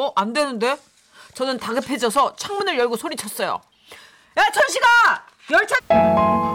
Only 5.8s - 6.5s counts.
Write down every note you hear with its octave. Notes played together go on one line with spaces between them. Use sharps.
F#2 E3 A3 E5 G#5
G#5 C6
E3 A3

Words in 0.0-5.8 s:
어, 안 되는데? 저는 다급해져서 창문을 열고 소리쳤어요. 야, 천식아! 열차